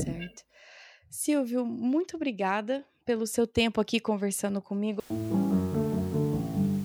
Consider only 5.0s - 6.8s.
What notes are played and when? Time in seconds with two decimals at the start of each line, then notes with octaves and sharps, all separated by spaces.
5.10 A2
5.30 E3 G3 C#4
5.50 F#2
5.71 D3 A3
5.92 F#2
6.12 D3 A3
6.33 A1
6.53 G2 D3 G3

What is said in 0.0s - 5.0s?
Certo. Silvio, muito obrigada pelo seu tempo aqui conversando comigo.